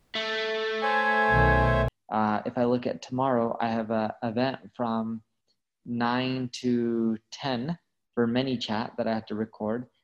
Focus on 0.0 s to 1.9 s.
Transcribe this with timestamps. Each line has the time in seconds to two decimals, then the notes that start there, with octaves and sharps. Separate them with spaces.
0.15 A3
0.83 C5 C#5 E5 G#5
1.30 B1 D#3